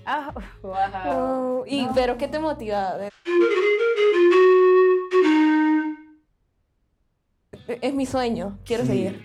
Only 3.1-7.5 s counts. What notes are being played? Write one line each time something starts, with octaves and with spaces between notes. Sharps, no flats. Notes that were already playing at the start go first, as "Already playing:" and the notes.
F4
A#4
G#4
F#4
G#4
A#4
G#4
F4
F#4
F#4
D#4